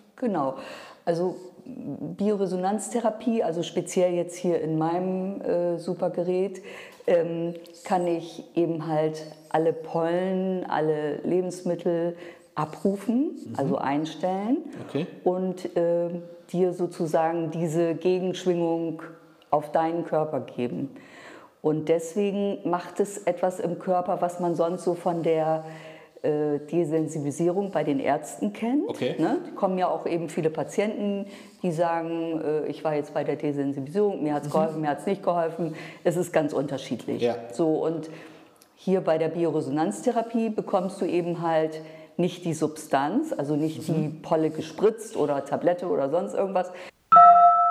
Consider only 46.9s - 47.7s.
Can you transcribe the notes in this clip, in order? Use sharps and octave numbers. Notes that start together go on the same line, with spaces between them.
F5 E6